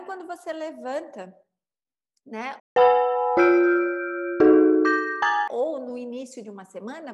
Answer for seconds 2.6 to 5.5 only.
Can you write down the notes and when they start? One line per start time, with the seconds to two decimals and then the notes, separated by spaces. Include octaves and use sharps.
2.76 B4 F#5 G#5 B5 E6
3.37 F4 C#5 E6 F6 G6 D7
4.40 D#4 F#4 G#4 A4
4.85 D6 G6 A#6
5.22 G#5 A#5 D6 D#6 G#6 A6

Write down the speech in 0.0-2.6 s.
quando você levanta, né,